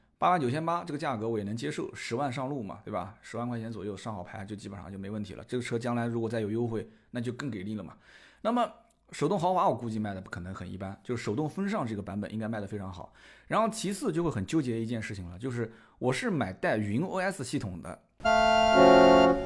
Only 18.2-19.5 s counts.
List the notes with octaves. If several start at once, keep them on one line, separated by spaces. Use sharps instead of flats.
A3 F5 F6
F3 C#4 F#4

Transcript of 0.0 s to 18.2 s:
八万九千八这个价格我也能接受，十万上路嘛，对吧？十万块钱左右上好牌就基本上就没问题了。这个车将来如果再有优惠，那就更给力了嘛。那么手动豪华我估计卖的不可能很一般，就是手动风尚这个版本应该卖的非常好。然后其次就会很纠结一件事情了，就是我是买带云 OS 系统的